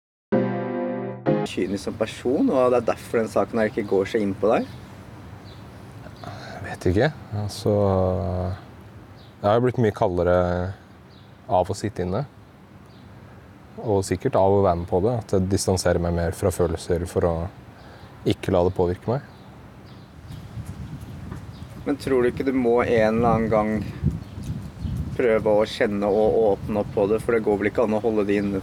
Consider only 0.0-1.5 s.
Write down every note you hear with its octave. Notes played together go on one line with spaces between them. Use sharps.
B2 G3 C4 F4
D#3 G#3 C4 F4 G#4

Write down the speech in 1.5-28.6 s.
kynisk som person, og det er derfor den saken her ikke går så inn på deg? Jeg vet ikke. Altså Jeg har blitt mye kaldere av å sitte inne. Og sikkert av å være med på det. At jeg distanserer meg mer fra følelser for å ikke la det påvirke meg. Men tror du ikke du må en eller annen gang prøve å kjenne og åpne opp på det? For det går vel ikke an å holde det inne